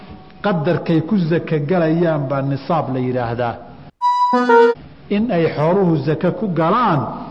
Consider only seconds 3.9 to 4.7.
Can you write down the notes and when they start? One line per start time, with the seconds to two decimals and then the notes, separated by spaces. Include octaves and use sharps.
4.02 B5
4.33 B3 B4
4.49 A#4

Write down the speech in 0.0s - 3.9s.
qadarkay ku zaka galayaan baa nisaab la yidhaahdaa.